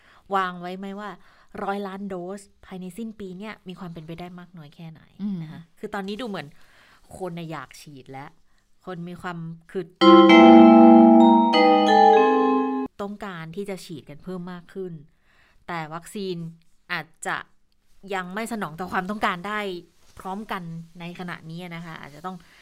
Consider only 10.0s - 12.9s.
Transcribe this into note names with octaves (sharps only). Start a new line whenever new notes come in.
G3 E4 F4 C5 C6
G#3 A#3 E4 B4 E5 G5
A#5
G#3 D#4 B4 D#5 G5
A4 G5 G#5
C4 G#4